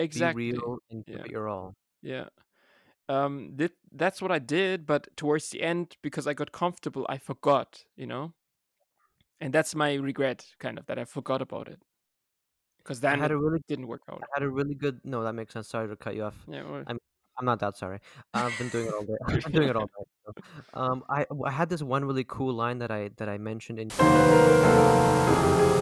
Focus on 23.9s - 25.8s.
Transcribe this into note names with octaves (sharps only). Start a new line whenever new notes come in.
F1 D#2 D#3 F#3 A#3 C5
B4
A#4
A#4
F1 D#2 D#3 F#3 A#3 A4
F#1 F2 C3 E3 G#4
G4
G#4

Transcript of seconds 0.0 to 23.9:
Exactly, Be real and give yeah. it your all. yeah um that, that's what i did but towards the end because i got comfortable i forgot you know and that's my regret kind of that i forgot about it because then had it a really, didn't work out I had a really good. No, that makes sense. Sorry to cut you off. yeah well, I'm not that sorry. I've been doing it all day. I've been doing it all day. Um, I I had this one really cool line that I that I mentioned in